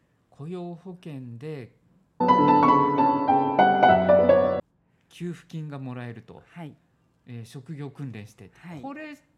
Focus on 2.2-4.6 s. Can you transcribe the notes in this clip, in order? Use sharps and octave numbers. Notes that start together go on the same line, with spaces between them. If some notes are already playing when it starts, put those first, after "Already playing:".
Already playing: F#3 B3 A5
B5
D3
A5
C#6
C#3 B5
C#4 A5
C#3 G5
G3 F#5
F#5
F#2 E5
D5
B3
C#5